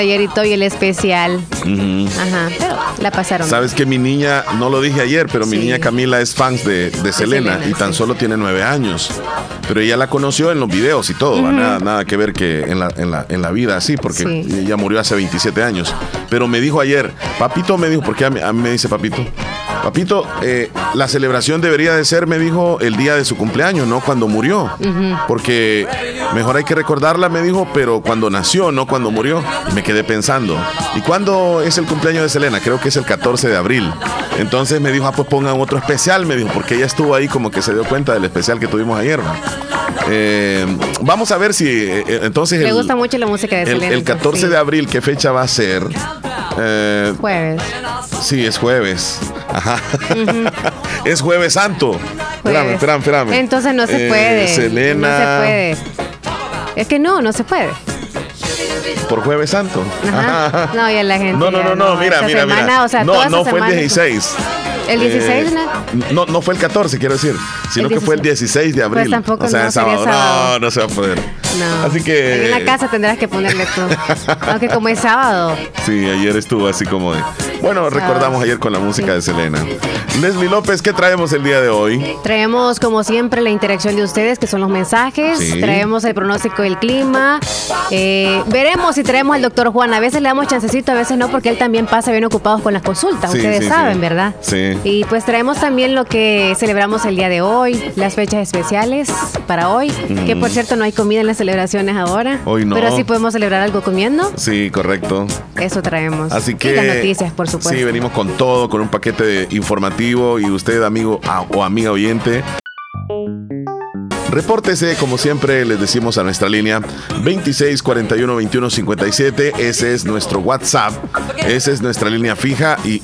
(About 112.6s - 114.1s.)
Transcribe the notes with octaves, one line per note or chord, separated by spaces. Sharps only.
F#6
D6
G1
G#3
G#2
C#3
G4
A5
G2